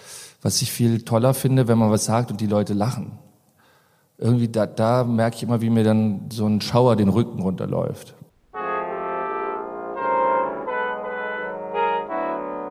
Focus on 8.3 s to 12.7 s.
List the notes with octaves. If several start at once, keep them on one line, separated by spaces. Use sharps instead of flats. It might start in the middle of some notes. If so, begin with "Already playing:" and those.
G#1 G#2 F3 A3 C4 F#4 G#4
G4 A4
A#1 G#2 F3
D2 C#3 E3 G3 A#4 C5
B1 B2 G#3 B3 A4 B4
A4 B4
G#2 D#3 F#3
G#4 A#4
D2 D3 F#3 B3 E4 F#4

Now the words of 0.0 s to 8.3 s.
Was ich viel toller finde, wenn man was sagt und die Leute lachen irgendwie da, da merke ich immer, wie mir dann so ein Schauer den Rücken runterläuft.